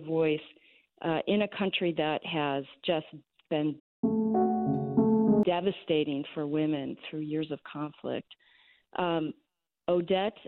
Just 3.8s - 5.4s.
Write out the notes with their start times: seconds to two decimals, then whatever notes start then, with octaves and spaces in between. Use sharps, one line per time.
4.03 A3
4.34 F#4
4.66 C#3
4.97 A3
5.27 G#3